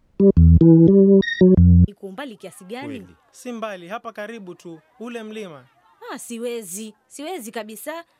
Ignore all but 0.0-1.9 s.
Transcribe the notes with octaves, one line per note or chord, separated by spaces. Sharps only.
G3
E2
E3
G3
A#6
F#3
F2